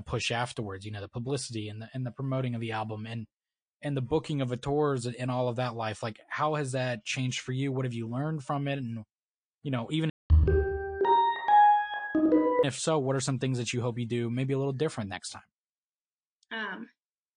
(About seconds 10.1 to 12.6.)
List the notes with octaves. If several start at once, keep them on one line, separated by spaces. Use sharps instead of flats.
D#2
G4
A#5
G#5
D#4
B4